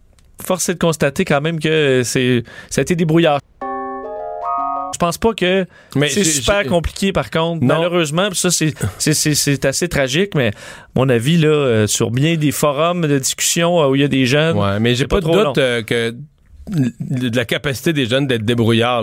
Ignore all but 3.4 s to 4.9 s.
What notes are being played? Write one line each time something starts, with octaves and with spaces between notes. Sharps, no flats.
C4 G4 C#5 G5 C#6 A6
A4 D#5 G#5
C5 F5
F5 A#5 C6 C#6 D#6
C#4 F#5 C#6
C#5 F#5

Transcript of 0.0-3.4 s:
force est de constater quand même que c'est ça a été débrouillard.